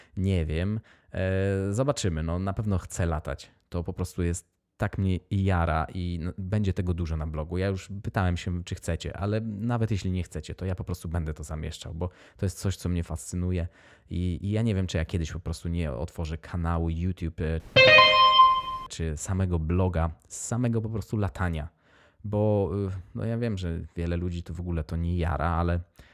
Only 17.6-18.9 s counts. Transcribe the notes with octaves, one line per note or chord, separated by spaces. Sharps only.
C5
D#5
C6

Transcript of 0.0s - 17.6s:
Nie wiem. E, zobaczymy. No na pewno chcę latać. To po prostu jest tak mnie jara i no, będzie tego dużo na blogu. Ja już pytałem się, czy chcecie, ale nawet jeśli nie chcecie, to ja po prostu będę to zamieszczał, bo to jest coś, co mnie fascynuje i, i ja nie wiem, czy ja kiedyś po prostu nie otworzę kanału YouTube e,